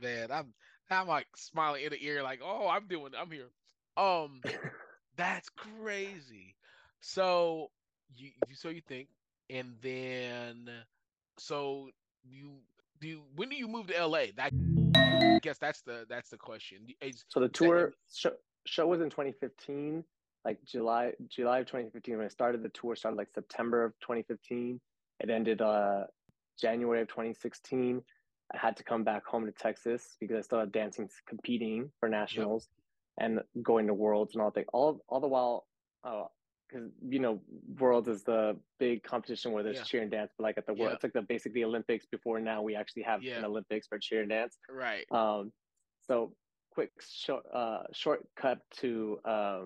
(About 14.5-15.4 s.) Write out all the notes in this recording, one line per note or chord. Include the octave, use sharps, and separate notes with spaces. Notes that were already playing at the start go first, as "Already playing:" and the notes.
Already playing: E2 C3 A3
E3
A3
C4 E5
E4
F5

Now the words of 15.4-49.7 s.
guess that's the that's the question. Is, so the tour show, show was in 2015, like July July of 2015 when I started. The tour started like September of 2015. It ended uh January of 2016. I had to come back home to Texas because I still had dancing competing for nationals yep. and going to worlds and all that. All all the while uh, because you know worlds is the big competition where there's yeah. cheer and dance but like at the world yeah. it's like the basically olympics. Before now we actually have yeah. an olympics for cheer and dance. Right. Um so quick short uh shortcut to uh,